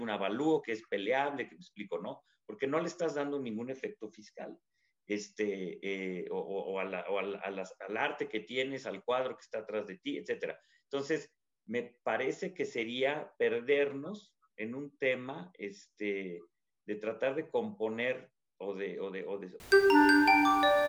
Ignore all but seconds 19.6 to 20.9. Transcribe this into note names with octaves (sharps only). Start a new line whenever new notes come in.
G4 G6
D4 A#5
G6
G5
D6
D5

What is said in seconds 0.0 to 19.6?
un avalúo que es peleable, que me explico, ¿no? Porque no le estás dando ningún efecto fiscal. Este, eh, o, o, a la, o al, a las, al, arte que tienes, al cuadro que está atrás de ti, etcétera. Entonces, me parece que sería perdernos en un tema este, de tratar de componer o de, o de, o de,